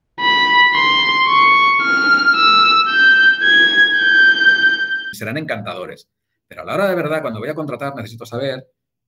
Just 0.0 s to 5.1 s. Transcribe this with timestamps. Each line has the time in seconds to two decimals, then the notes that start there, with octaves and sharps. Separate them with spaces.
0.21 B5
0.75 C6
1.28 C#6
1.82 F6
2.35 E6
2.89 G6
3.44 G#6
3.98 G6